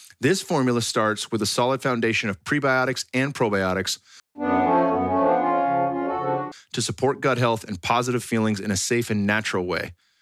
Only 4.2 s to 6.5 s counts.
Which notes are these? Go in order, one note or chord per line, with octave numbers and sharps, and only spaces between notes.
F#2 B3 D4
F3 A3 C#4
F#2 B3
A3 C#4
F3
B3 D4
F2 C#4 F4
C#3 F3
F2 C#4 F4
F#4 A4
C#3 F3
D4 F#4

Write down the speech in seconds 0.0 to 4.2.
This formula starts with a solid foundation of prebiotics and probiotics